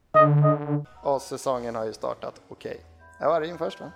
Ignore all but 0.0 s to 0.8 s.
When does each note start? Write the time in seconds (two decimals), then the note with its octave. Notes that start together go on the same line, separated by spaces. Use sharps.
0.15 D3 D#5
0.44 D#5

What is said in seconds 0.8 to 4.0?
Och säsongen har ju startat okej. Jag var in först va?